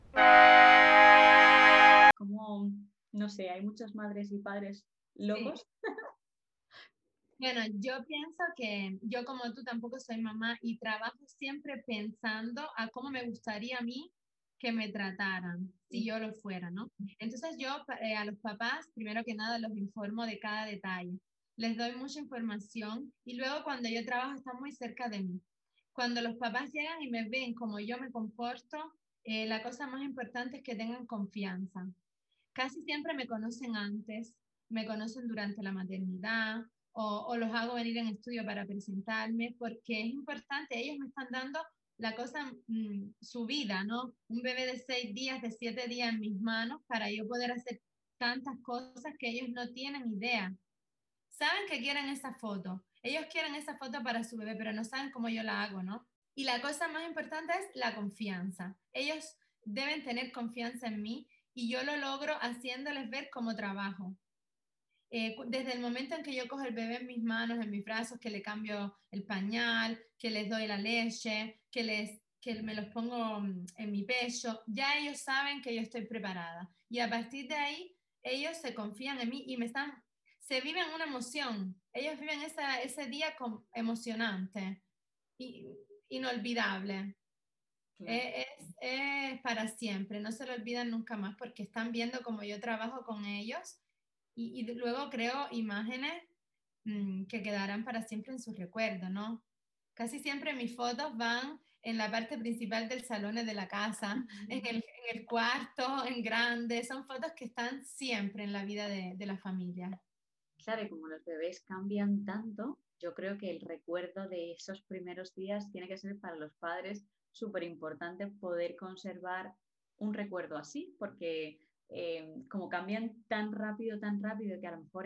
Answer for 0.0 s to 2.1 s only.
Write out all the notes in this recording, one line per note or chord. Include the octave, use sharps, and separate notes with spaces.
G#3 C4 D#4 F#5
G#5
G#5